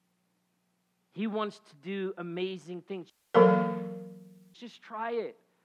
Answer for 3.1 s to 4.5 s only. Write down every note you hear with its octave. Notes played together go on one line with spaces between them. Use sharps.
E3 F#3 A#3 A4 A#4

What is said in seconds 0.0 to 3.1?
He wants to do amazing things.